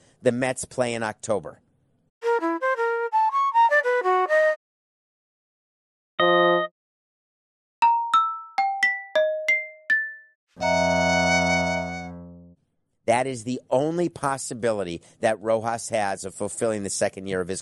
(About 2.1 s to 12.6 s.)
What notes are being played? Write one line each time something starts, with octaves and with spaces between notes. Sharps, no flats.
A#4
E4
C5
A#4
A5
C#6
A#5
D5
B4
F#4
D#5
F3 D#5
A#5
E6
G5
B6
D#5
C7
A6
F2 D#5 E5 F#5 A#5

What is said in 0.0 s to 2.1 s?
the Mets play in October?